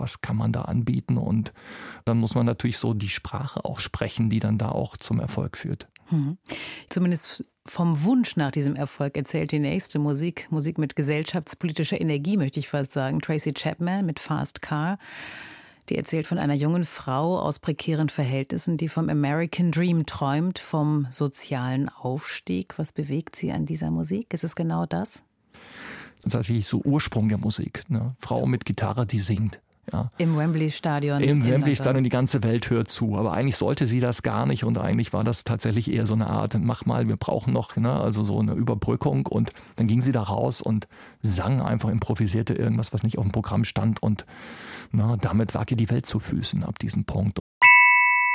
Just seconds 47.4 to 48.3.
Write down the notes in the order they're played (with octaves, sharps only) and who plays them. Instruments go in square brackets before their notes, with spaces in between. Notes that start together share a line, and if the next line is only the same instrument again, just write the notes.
[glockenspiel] B5 B6 C#7 E7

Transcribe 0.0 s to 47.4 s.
Was kann man da anbieten? Und dann muss man natürlich so die Sprache auch sprechen, die dann da auch zum Erfolg führt. Hm. Zumindest vom Wunsch nach diesem Erfolg erzählt die nächste Musik, Musik mit gesellschaftspolitischer Energie, möchte ich fast sagen. Tracy Chapman mit Fast Car. Die erzählt von einer jungen Frau aus prekären Verhältnissen, die vom American Dream träumt, vom sozialen Aufstieg. Was bewegt sie an dieser Musik? Ist es genau das? Das ist tatsächlich so Ursprung der Musik. Ne? Frau mit Gitarre, die singt. Ja. Im Wembley-Stadion. Im Wembley-Stadion, die ganze Welt hört zu. Aber eigentlich sollte sie das gar nicht und eigentlich war das tatsächlich eher so eine Art, mach mal, wir brauchen noch, ne, also so eine Überbrückung. Und dann ging sie da raus und sang einfach, improvisierte irgendwas, was nicht auf dem Programm stand und na, damit lag die Welt zu Füßen ab diesem Punkt.